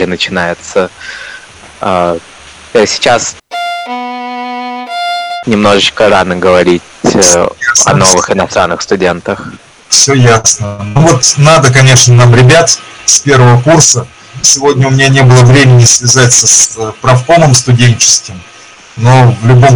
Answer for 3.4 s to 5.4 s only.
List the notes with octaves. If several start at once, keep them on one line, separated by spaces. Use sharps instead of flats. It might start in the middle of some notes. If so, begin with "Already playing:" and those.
F5
B3
F5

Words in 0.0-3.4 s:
начинается. А, сейчас